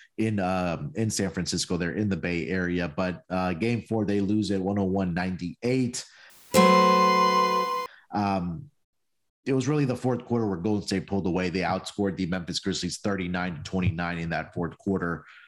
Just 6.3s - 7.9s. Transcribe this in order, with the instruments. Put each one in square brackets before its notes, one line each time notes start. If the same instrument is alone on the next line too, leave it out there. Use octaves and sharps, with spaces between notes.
[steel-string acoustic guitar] F#3 A3 C5 [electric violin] B4 C6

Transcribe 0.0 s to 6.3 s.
in um, in San Francisco. They're in the Bay Area, but uh, game four they lose at 101 98.